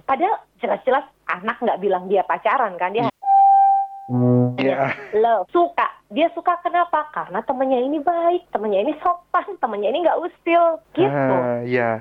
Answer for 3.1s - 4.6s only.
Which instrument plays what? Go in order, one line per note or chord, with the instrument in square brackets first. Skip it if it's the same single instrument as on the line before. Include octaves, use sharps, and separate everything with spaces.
[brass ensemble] G5
B2